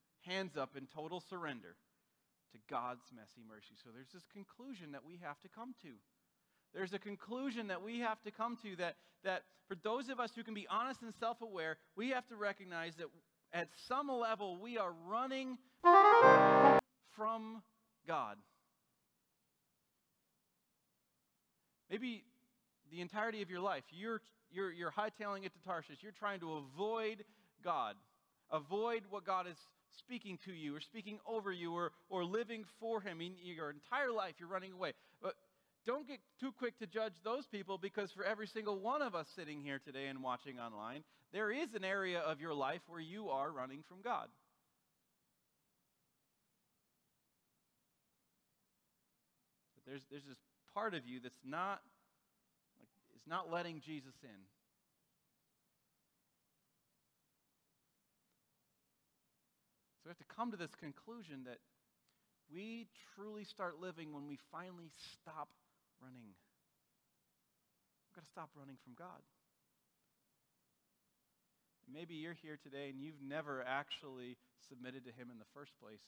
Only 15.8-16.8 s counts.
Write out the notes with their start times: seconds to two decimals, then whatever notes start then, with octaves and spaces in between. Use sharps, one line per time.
15.85 F4
15.93 G4
16.03 G#4
16.11 A#4
16.21 C3 D#3 G3 C5
16.63 C#4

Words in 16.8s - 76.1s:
from God. Maybe the entirety of your life, you're, you're, you're hightailing it to Tarshish. You're trying to avoid God, avoid what God is speaking to you or speaking over you or, or living for Him. In your entire life, you're running away. But don't get too quick to judge those people because for every single one of us sitting here today and watching online, there is an area of your life where you are running from God. There's, there's this part of you that's not is not letting Jesus in. So we have to come to this conclusion that we truly start living when we finally stop running. We've got to stop running from God. Maybe you're here today and you've never actually submitted to Him in the first place.